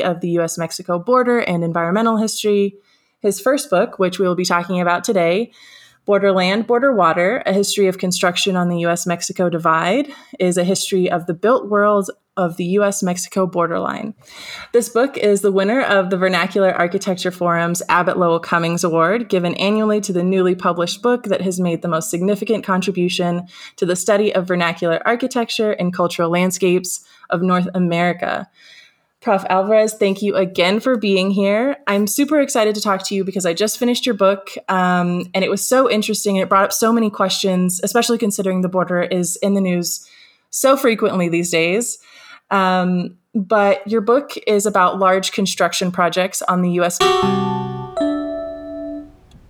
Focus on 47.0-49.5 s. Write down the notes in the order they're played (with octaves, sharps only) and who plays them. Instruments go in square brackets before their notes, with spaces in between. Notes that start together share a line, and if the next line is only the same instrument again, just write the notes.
[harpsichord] F#4 G4 [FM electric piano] C#6 E6
[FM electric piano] C3 G3 A5
D4 E5